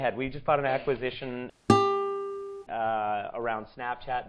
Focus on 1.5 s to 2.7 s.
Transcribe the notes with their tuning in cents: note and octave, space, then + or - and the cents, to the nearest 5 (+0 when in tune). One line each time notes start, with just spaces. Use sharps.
G4 +20